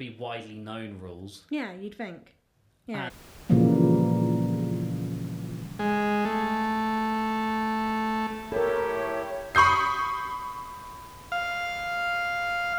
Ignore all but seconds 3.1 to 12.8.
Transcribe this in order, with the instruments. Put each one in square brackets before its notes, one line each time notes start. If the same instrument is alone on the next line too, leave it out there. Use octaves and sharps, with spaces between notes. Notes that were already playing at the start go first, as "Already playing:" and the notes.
[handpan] A#2 C#3 E3 F3 G3 A#3
[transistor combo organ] G#3
A3
[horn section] A2 E4 G4 [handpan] A4 A#4 [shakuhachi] C#5
[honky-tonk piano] B5 C#6 D#6 G6 C7
[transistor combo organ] F5